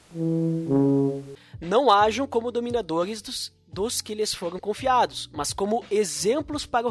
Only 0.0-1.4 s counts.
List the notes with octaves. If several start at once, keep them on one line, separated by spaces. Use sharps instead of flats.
E3
C#3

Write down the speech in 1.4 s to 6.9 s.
Não ajam como dominadores dos, dos que lhes foram confiados, mas como exemplos para o